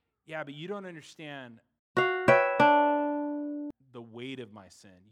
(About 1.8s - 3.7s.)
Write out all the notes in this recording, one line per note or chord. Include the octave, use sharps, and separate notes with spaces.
F#4 F5
B4 C#5 E5 G5
D4